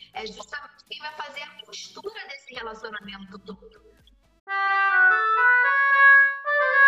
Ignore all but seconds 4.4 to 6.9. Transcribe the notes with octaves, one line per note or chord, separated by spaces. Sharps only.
G4
G4
F#4
A4
B4
C#5
C#5
D5
C5
C#5